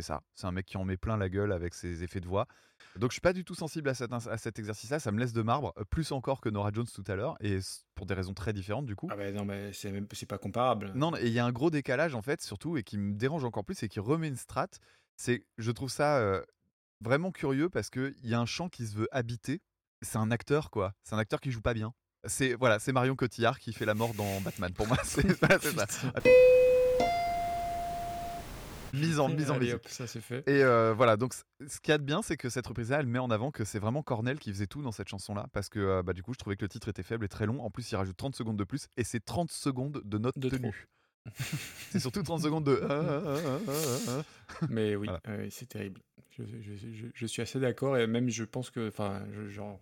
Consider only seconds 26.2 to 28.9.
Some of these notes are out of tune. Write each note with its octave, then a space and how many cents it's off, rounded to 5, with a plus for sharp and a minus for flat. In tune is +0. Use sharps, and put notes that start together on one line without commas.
B4 +40
F5 -10